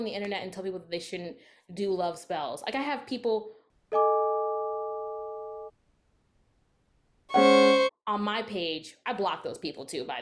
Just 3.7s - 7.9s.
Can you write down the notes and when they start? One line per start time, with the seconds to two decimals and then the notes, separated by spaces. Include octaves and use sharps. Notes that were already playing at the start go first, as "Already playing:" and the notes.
3.92 A4 D#5 G#5 D6
7.34 G#3 C#4 C5 F#5 C#6